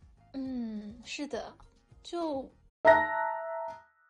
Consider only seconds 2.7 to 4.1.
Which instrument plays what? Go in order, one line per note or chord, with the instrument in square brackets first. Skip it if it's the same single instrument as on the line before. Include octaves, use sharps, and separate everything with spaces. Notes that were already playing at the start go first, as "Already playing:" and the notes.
[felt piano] E5 A5 A#5 F#6 A#6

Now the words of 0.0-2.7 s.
嗯，是的，就